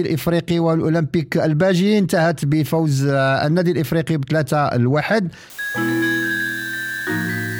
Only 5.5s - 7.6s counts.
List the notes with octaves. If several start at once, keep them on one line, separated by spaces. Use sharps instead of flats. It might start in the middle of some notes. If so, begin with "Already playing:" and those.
G#6
B2 G#3 B3 E4 G#6
A6
G#6
G6
G#6
A6
A6
A2 F3 A#3 D#4 F#4 A#6
B6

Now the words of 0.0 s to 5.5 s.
الإفريقي والأولمبيك الباجي انتهت بفوز آه، النادي الإفريقي بثلاثة الواحد